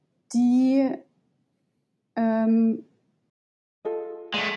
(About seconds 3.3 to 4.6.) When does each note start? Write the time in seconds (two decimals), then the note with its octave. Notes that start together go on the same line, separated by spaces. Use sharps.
3.85 F4 A4 D#5
4.34 G#3 A3 D5 D#5 F#5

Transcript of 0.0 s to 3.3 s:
die ähm,